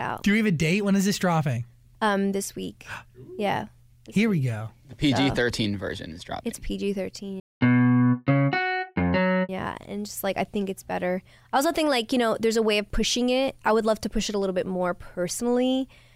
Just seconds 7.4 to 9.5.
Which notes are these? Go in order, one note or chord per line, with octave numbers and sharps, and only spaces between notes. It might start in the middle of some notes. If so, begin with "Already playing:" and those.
B2
C#3
F#4
F2
F#3